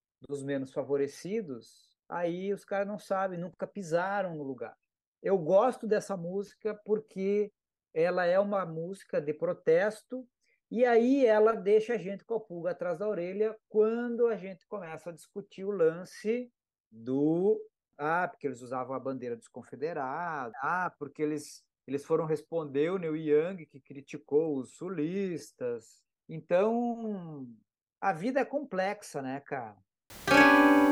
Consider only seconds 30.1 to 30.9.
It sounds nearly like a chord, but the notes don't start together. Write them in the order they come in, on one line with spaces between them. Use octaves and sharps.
G4 C#4 D4 C#5 B3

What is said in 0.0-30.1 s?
dos menos favorecidos, aí os caras não sabem, nunca pisaram no lugar. Eu gosto dessa música porque ela é uma música de protesto e aí ela deixa a gente com a pulga atrás da orelha quando a gente começa a discutir o lance do ah, porque eles usavam a bandeira dos confederados, ah, porque eles eles foram responder o Neil Young que criticou os sulistas. Então, a vida é complexa, né, cara?